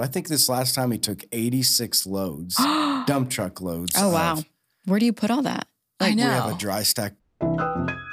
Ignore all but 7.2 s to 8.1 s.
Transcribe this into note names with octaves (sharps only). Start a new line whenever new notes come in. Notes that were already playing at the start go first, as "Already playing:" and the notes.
C2 E3 D4 E5
B4 G5 D#6 E6 F#6
F2 C3
G#6 D#7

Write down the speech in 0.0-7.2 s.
I think this last time he took 86 loads, dump truck loads. Oh, wow. of- Where do you put all that? I know. we have a dry stack